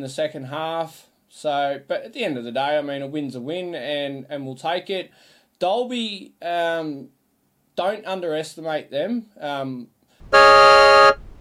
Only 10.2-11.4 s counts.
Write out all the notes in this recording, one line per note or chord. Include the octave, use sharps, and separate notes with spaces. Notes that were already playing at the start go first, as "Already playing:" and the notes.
G#4 C#5 D#5 F6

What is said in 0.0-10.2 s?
the second half. So, but at the end of the day, I mean, a win's a win, and and we'll take it. Dalby, um, don't underestimate them. Um,